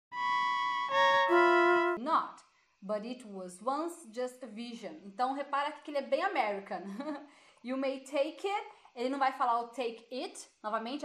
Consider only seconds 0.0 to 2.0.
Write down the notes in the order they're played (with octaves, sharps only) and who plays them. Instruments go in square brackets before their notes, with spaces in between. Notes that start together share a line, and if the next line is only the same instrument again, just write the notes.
[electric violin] B5 C#6
C#5 A#5
[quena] F4 [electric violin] E5 B5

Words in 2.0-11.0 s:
not. but it was once just a vision. Então repara que ele é bem American. you may take it, ele não vai falar o take it, novamente